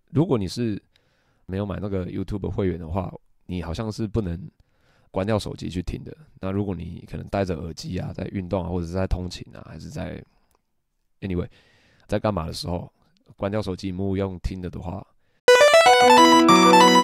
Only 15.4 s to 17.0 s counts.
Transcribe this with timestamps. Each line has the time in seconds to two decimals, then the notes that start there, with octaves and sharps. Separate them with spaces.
15.48 B4
15.61 D5
15.74 E5
15.86 B4 F#5
16.02 B3
16.10 A5
16.17 E4 B5
16.33 E4
16.49 F#3 D6
16.65 B4
16.73 A5
16.81 B3 B5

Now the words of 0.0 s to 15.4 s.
如果你是 没有买那个 YouTube 会员的话，你好像是不能关掉手机去听的。那如果你可能戴着耳机啊，在运动啊，或者是在通勤啊，还是在 anyway 在干嘛的时候，关掉手机萤幕用听的的话，